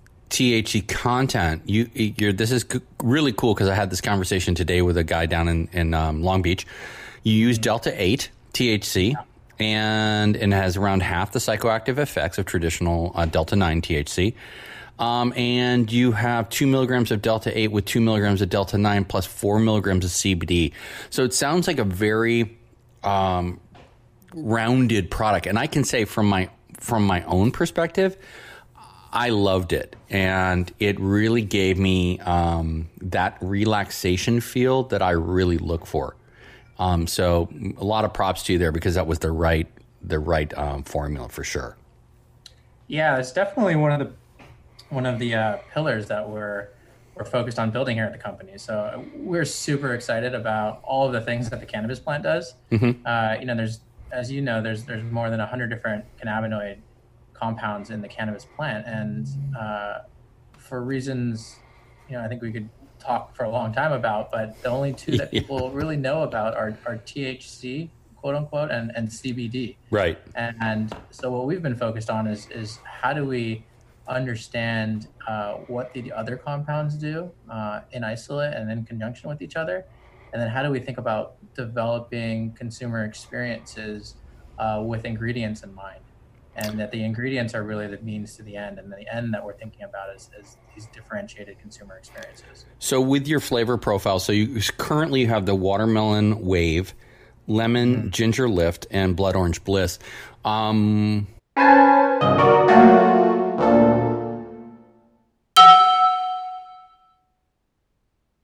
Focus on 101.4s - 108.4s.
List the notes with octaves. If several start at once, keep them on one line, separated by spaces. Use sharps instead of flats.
C#4 B4 C5 G#5 A5
G1 C2 D#5
F#4 A#4 D5
F#3 A3 A#3 F4 F#4
D2 A#2 A4
F#5 E6 G7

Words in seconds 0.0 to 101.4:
THC content. You, you're, this is really cool because I had this conversation today with a guy down in, in um, Long Beach. You use Delta 8 THC, and, and it has around half the psychoactive effects of traditional uh, Delta 9 THC. Um, and you have two milligrams of Delta 8 with two milligrams of Delta 9 plus four milligrams of CBD. So it sounds like a very um, rounded product. And I can say from my from my own perspective, I loved it, and it really gave me um, that relaxation feel that I really look for. Um, so a lot of props to you there because that was the right the right um, formula for sure. Yeah, it's definitely one of the one of the uh, pillars that we're we're focused on building here at the company. So we're super excited about all of the things that the cannabis plant does. Mm-hmm. Uh, you know, there's as you know, there's there's more than hundred different cannabinoid compounds in the cannabis plant, and uh, for reasons, you know, I think we could talk for a long time about, but the only two that people really know about are, are THC, quote unquote, and, and CBD. Right. And, and so what we've been focused on is is how do we understand uh, what the other compounds do uh, in isolate and in conjunction with each other, and then how do we think about developing consumer experiences uh, with ingredients in mind. And that the ingredients are really the means to the end and the end that we're thinking about is, is these differentiated consumer experiences. So with your flavor profile so you currently have the watermelon wave lemon mm-hmm. ginger lift and blood orange bliss. Um,